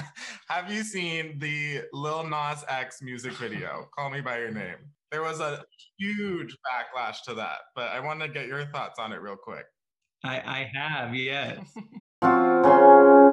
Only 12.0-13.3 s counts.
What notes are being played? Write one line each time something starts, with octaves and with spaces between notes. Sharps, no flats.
F3 C4 F4 F#4
C#3 C#4 G#5 C6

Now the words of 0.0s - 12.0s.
have you seen the Lil Nas X music video, Call Me By Your Name? There was a huge backlash to that, but I want to get your thoughts on it real quick. I, I have, yes.